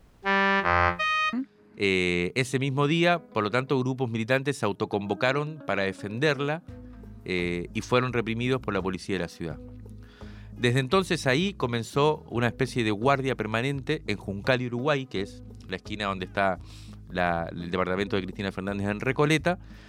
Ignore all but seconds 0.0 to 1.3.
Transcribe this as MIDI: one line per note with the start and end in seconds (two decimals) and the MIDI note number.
0.25 0.59 55
0.62 0.88 41
0.99 1.29 75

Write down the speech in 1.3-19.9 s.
Eh, ese mismo día, por lo tanto, grupos militantes se autoconvocaron para defenderla eh, y fueron reprimidos por la policía de la ciudad. Desde entonces ahí comenzó una especie de guardia permanente en Juncal Uruguay, que es la esquina donde está el departamento de Cristina Fernández en Recoleta,